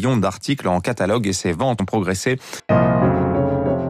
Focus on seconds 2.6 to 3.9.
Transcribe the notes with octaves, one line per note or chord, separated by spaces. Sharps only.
C2 A#2 F3 D#5
F1 F2 C#3 F#3
F1 F2 C#3 C#5
C3 F3 C#5